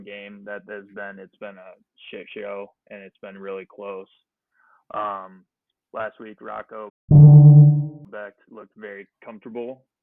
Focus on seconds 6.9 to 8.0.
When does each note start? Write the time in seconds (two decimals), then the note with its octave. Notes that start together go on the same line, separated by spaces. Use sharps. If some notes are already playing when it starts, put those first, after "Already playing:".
7.11 D3
7.14 F3
7.18 D#3